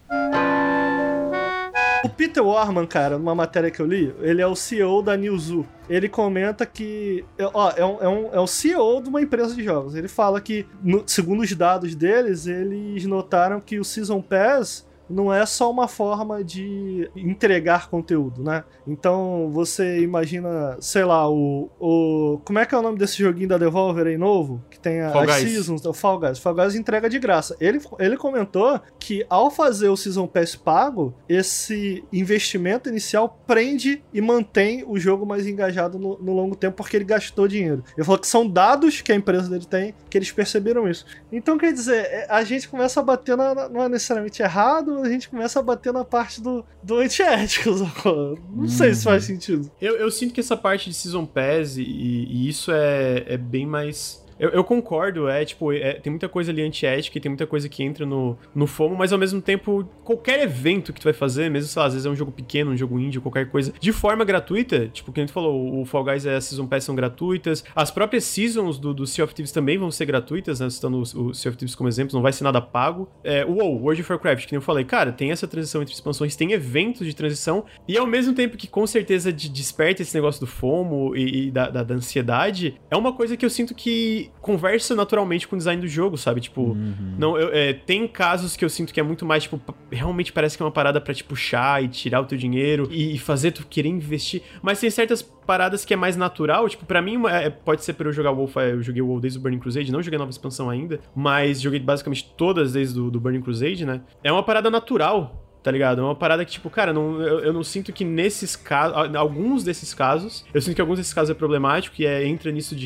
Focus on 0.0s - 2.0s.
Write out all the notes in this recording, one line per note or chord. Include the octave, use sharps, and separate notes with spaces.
C#4 D5 F5
B2 F3 B4 A5
D5
F#4
B4 F#5 G#5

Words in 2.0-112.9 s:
O Peter Warman, cara, numa matéria que eu li, ele é o CEO da Newzoo. Ele comenta que. Ó, é, um, é, um, é o CEO de uma empresa de jogos. Ele fala que, no, segundo os dados deles, eles notaram que o Season Pass não é só uma forma de entregar conteúdo, né? Então você imagina, sei lá, o, o. Como é que é o nome desse joguinho da Devolver aí novo? Que tem a, as Seasons, o Fall Guys. Fall Guys entrega de graça. Ele, ele comentou que ao fazer o Season Pass pago, esse investimento inicial prende e mantém o jogo mais engajado no, no longo tempo porque ele gastou dinheiro. Ele falou que são dados que a empresa dele tem que eles perceberam isso. Então quer dizer, é, a gente começa a bater na, não é necessariamente errado, a gente começa a bater na parte do, do antiético, Não sei se faz uhum. sentido. Eu, eu sinto que essa parte de Season Pass e, e isso é, é bem mais Eu, eu concordo, é tipo, é, tem muita coisa ali antiética e tem muita coisa que entra no, no FOMO, mas ao mesmo tempo, qualquer evento que tu vai fazer, mesmo, lá, às vezes é um jogo pequeno, um jogo indie, qualquer coisa, de forma gratuita, tipo, que a gente falou, o Fall Guys e a Season Pass são gratuitas, as próprias Seasons do, do Sea of Thieves também vão ser gratuitas, né, citando o, o Sea of Thieves como exemplo, não vai ser nada pago. É, WoW, World of Warcraft, que nem eu falei, cara, tem essa transição entre expansões, tem eventos de transição, e ao mesmo tempo que com certeza de, desperta esse negócio do FOMO e, e da, da, da, ansiedade, é uma coisa que eu sinto que conversa naturalmente com o design do jogo, sabe? Tipo, uhum. não, eu, é, tem casos que eu sinto que é muito mais, tipo, realmente parece que é uma parada pra te puxar e tirar o teu dinheiro e, fazer tu querer investir, mas tem certas paradas que é mais natural, tipo, para mim é, pode ser por eu jogar o Wolf, eu joguei o WoW desde o Burning Crusade, não joguei a nova expansão ainda, mas joguei basicamente todas desde o do Burning Crusade, né? É uma parada natural tá ligado? É uma parada que, tipo, cara, não, eu, eu não sinto que nesses casos, alguns desses casos, eu sinto que alguns desses casos é problemático e é, entra nisso de